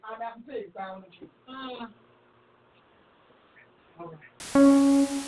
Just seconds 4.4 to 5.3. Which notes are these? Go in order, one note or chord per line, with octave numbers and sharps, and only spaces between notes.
C#4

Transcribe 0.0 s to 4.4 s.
I'm having pigs bowing at you. Mm. All right.